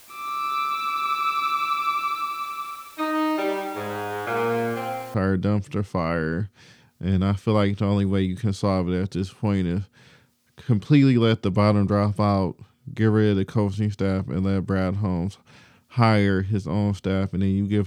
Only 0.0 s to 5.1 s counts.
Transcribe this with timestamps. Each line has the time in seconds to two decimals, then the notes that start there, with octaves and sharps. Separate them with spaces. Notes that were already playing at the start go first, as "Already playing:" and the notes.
0.12 D6 E6
2.98 D#4
3.37 G3
3.76 G#2
4.26 A#2
4.75 C4